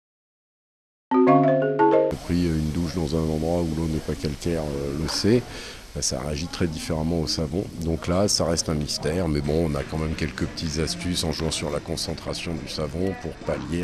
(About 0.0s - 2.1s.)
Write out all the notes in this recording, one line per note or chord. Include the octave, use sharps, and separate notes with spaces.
C4 F#4
D3 C#4 D#5 F5 C#6
C5 E5
G#4
E4 G#4 A5
A#4 C5 D#5